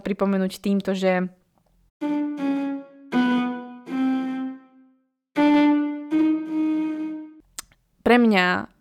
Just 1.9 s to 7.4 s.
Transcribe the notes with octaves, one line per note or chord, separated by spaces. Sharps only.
D4
C#4
B3
C4
D4
D#4
D#4